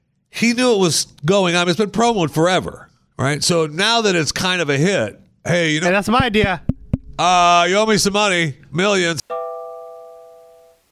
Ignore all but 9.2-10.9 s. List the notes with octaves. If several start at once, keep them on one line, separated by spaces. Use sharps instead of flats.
B4 E5 G5 D6